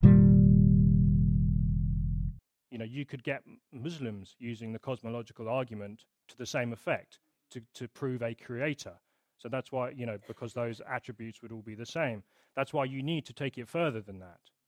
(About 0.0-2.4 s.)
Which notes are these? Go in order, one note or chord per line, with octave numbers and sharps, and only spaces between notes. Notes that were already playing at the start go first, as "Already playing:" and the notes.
F1 A#2 D#3 G3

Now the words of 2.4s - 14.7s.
you know, you could get Muslims using the cosmological argument to the same effect, to, to prove a creator. So that's why, you know, because those attributes would all be the same. That's why you need to take it further than that.